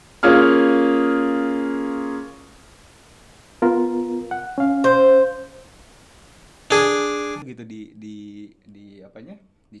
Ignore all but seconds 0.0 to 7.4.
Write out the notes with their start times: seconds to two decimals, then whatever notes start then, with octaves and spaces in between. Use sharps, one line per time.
0.23 A#3 C#4 F4 G#4 F6
3.62 B3 F4 A#4
4.31 F#5
4.58 C#4 F5
4.84 C5
6.71 D4 G#4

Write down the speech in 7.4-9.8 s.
gitu di di di apanya? di